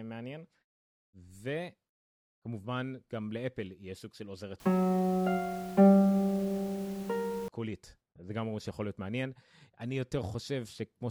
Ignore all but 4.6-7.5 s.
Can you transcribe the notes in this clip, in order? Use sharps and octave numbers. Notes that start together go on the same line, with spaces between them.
F#3
F5
G3
A#4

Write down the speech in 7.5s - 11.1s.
קולית. זה גם אומר שיכול להיות מעניין. אני יותר חושב שכמו